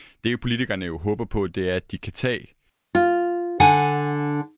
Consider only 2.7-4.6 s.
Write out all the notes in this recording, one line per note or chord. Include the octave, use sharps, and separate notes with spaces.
F4
D3 F#5 G#5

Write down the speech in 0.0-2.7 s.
det, politikerne jo håber på, det er, at de kan tage